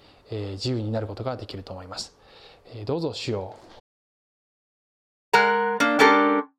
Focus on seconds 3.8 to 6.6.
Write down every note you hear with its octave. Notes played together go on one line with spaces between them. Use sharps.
G#3 A#4 F#5 A#5
A#3 D4
G#3 C#4 D4 G4 A4 A#4